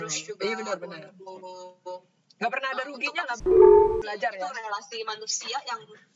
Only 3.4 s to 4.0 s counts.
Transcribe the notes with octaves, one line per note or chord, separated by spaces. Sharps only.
F#4
A4
G#4
A5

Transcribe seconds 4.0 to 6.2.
belajar itu ya? relasi manusia yang